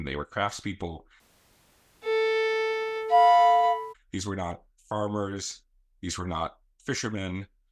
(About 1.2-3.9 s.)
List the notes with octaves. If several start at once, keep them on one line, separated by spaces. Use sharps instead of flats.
A4
A4 F5 B5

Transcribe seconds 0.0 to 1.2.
They were craftspeople.